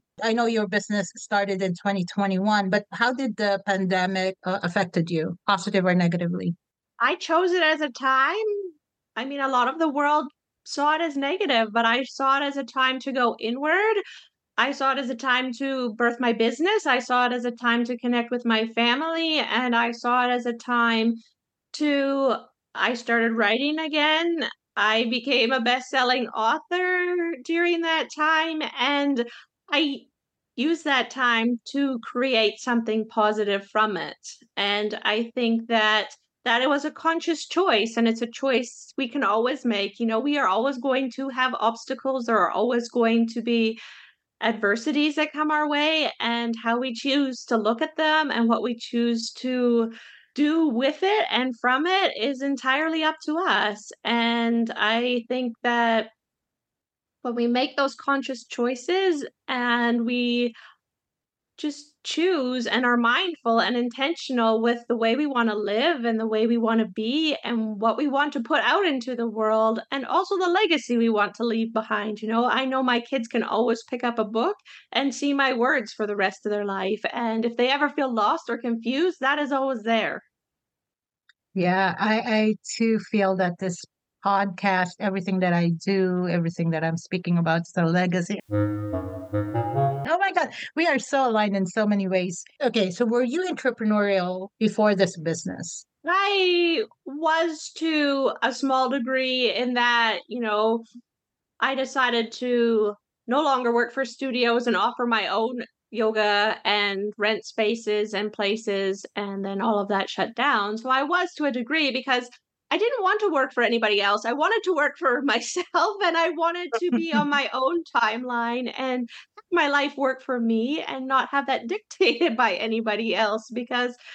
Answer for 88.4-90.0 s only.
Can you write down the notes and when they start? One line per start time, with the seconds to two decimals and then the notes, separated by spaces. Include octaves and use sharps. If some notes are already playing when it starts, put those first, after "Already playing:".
88.51 G#2
88.93 F#2
89.33 G#2
89.54 A#2
89.74 C#3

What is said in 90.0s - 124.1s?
Oh my God, we are so aligned in so many ways. Okay, so were you entrepreneurial before this business? I was to a small degree in that, you know, I decided to no longer work for studios and offer my own yoga and rent spaces and places and then all of that shut down. So I was to a degree because I didn't want to work for anybody else. I wanted to work for myself and I wanted to be on my own timeline and my life work for me and not have that dictated by anybody else because